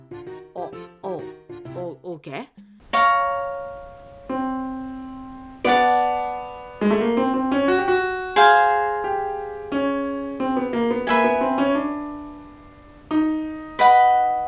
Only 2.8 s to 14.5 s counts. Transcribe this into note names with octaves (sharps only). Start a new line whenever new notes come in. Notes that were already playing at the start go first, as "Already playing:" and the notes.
C#5 F5 A#5
C4
B3 D5 F#5 A5
G#3
A3
A#3
C4
C4
C#4
F#4
G4
F#4
G#4 C5 F5 G#5
G4
C#4
C4
B3
A#3
B3
A#3 B4 E5 G#5
B3
C4
C#4
D4
D#4
B4 D#5 F#5 B5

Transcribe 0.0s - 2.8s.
お、お、お、オッケー